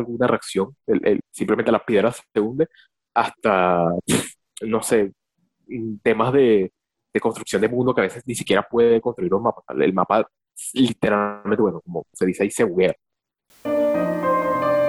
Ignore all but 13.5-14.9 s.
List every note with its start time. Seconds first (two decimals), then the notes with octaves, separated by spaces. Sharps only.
13.65 A#3 D4 D5
13.94 F3 D#4 D#5
14.23 D#4 C5 C6
14.42 C5 C6
14.52 C3
14.62 D5 D6